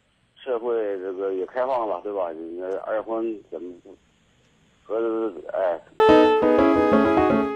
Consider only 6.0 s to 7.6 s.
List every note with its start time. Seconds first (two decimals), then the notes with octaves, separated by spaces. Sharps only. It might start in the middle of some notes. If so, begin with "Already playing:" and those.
Already playing: A4
6.09 B3 D#4
6.42 B3 D#4 G#4
6.58 C#4 E4
6.76 B3 D#4
6.92 A3 C#4
7.04 C#4 E4
7.17 D#4 F#4
7.30 A3 C#4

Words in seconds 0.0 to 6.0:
社会这个也开放了，对吧？你二婚怎么和哎